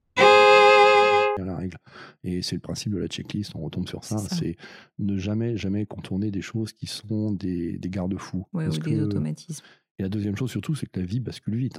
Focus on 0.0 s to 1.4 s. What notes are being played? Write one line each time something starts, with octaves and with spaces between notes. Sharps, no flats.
G#4 C5